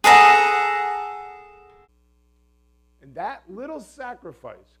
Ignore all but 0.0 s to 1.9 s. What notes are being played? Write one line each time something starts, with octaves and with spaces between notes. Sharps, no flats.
G#4 A4 F#5 A#5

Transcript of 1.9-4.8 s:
And that little sacrifice,